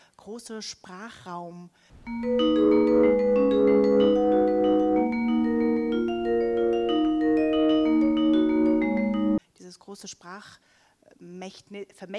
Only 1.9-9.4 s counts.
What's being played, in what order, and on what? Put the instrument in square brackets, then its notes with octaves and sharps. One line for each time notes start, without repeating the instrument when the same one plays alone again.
[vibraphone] A#3
B4
D#4
G#4
A#3
B4
G#3
B4
C#4
G#4
G#3
B4
D#4
F#5
F#4
B4
D#4
F#5
A#3
A#3
D#4
A#4
A#3
A#3
F4
F5
A#4
C#5
F4
F5
D#4
D#4
A#4
D#5
D#4
D#4
A#3
C#5
D#4
F#4
A#3
C#5
G#3
G#3
D#4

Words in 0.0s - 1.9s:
große Sprachraum,